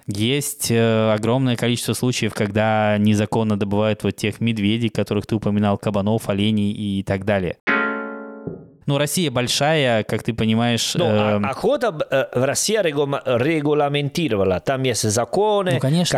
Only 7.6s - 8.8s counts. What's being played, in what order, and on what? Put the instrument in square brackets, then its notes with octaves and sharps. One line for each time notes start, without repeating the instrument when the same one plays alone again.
[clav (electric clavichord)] G#3 A3 C#4 F4 F#4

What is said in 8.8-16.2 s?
Ну, Россия большая, как ты понимаешь... Ну, а- эм, охота э, в России регула- регламентировала. Там есть законы, Ну, конечно.